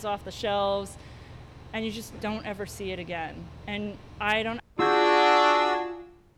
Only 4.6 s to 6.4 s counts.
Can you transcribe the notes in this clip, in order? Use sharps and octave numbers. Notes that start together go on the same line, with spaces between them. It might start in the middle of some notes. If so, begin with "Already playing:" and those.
D4 F4 F#4 G#4 E6 G6